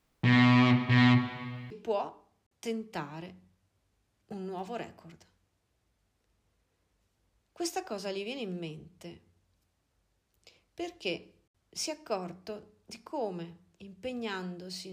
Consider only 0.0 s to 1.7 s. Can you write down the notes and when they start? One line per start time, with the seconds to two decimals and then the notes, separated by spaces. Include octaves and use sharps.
0.25 B2
0.89 B2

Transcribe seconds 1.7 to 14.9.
può tentare un nuovo record. Questa cosa gli viene in mente perché si è accorto di come, impegnandosi